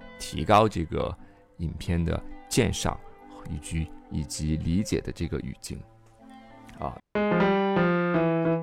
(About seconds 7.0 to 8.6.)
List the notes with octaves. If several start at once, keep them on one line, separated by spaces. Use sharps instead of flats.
G#3
F3
G3
F3
E3
E3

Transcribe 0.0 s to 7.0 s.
提高这个影片的鉴赏以及以及理解的这个语境啊。